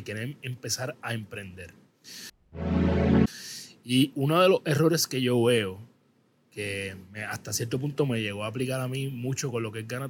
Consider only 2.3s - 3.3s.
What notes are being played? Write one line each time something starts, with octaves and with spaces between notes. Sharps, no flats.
E2 C#3 F#3 A3